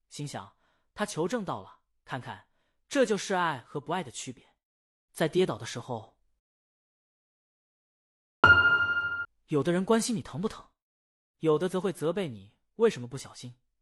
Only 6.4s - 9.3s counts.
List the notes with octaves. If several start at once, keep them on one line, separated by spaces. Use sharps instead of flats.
F6